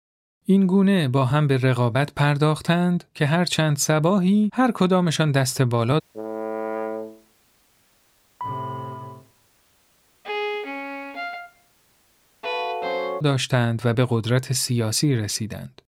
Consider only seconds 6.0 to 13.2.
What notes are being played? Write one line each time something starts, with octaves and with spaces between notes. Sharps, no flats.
A2
A2 C3 B5
G#4
C#4
F5
F#4 A4 B4 F5
F#3 C#4 C5